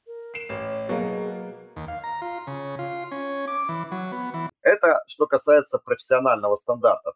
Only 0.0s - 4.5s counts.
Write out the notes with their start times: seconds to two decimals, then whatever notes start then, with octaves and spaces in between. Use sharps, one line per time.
0.07 A#4
0.34 C7 E7
0.49 A1 C#5
0.89 B2 F#3 A#3 B3 G#4
1.76 D#2
1.88 F5
2.04 A#5
2.22 F4
2.47 C#3
2.79 F4
3.11 C#4
3.48 D6
3.69 E3
3.92 F#3
4.12 B3
4.34 E3